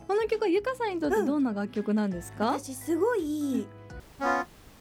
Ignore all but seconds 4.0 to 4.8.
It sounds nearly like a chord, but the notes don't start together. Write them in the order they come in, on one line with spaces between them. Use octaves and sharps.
C#4 B3 F4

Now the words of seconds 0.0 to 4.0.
この曲はゆかさんにとってどんな楽曲なんですか、私すごい